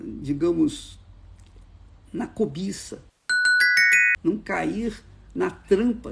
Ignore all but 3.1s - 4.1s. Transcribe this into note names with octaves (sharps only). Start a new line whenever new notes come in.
F#6
F#6
G#6 B6
A#6 C#7
B6 D#7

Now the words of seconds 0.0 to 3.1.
digamos, na cobiça,